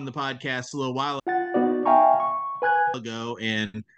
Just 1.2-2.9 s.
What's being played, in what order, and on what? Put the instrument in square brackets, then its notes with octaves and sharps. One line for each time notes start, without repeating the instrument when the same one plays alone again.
[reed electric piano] F4 F#5 A6
B3 D#4 F#4 D5
E5 F5 G5 G#5 A#5 C#6
C#6
B4 G#5 F#6 G#6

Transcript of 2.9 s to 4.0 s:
ago and